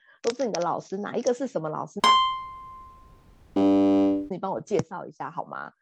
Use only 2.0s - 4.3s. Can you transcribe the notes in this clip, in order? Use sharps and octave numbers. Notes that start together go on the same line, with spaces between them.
C6
G2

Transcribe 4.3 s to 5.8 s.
你帮我介绍一下好吗？